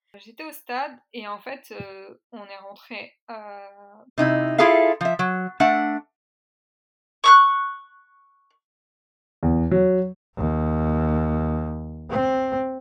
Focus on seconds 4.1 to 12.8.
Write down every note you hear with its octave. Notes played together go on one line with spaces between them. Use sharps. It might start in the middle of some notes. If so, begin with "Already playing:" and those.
C3 D#4 E4
E4 F4 G#4 A4 E5 F5
F3 E5
F#3
A3 D4 E5 F#5
C#6 E6 F#6
E2
F#3
D#2
C4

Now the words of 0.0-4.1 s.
j'étais au stade et en fait, euh, on est rentré, euh,